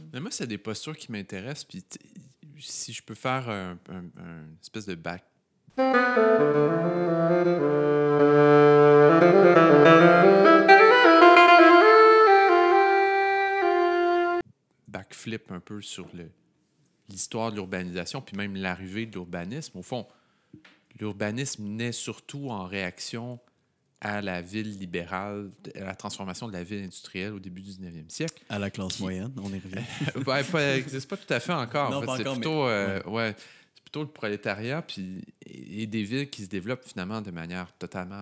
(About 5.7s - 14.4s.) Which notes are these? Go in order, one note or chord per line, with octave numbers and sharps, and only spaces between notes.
C4
B3
A3
D3
D3
E3
F3
E3
F3
F3
D3
D3
E3
F3
G3
F3
E3
D3
E3
F3
G3
E4
G4
A4
B4
E4
F4
F4
F4
E4
F4
A4
G4
F4
G4
F4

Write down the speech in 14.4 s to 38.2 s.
backflip un peu sur l'histoire de l'urbanisation, puis même l'arrivée de l'urbanisme, au fond, l'urbanisme naît surtout en réaction à la ville libérale, à la transformation de la ville industrielle au début du 19e siècle. À la classe qui... moyenne, on y revient. ouais, pas, c'est pas tout à fait encore. Non, en fait, encore, plutôt, mais... euh, ouais. c'est plutôt le prolétariat puis, et des villes qui se développent finalement de manière totalement